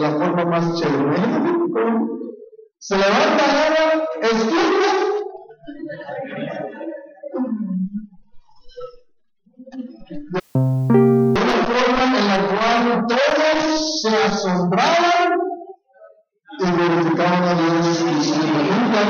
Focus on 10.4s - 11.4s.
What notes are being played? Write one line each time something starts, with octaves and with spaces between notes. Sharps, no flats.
C3
A#3 G4